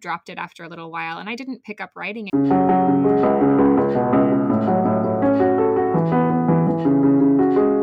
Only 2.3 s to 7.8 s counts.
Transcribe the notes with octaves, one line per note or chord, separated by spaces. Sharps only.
C#3
F#3
F#3
C#3
G#3
C#2
C#3
C#2
C#2
B2
C#2
C#2
A2
F#3
A2
A2
C#4
F#4
A4
F#4
E3
B3
B3
E3
E3
C#3
C#3
C#3
F#4
G#3